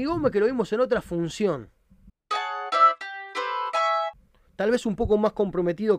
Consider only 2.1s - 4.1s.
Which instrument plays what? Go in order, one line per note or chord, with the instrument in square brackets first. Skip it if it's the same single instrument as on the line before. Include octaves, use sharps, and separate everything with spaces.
[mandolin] G#4 C#5 F#5 A5
E4 C5 D5 E5
G4
G4 A4 B4 C5
E5 G#5 A#5 C#6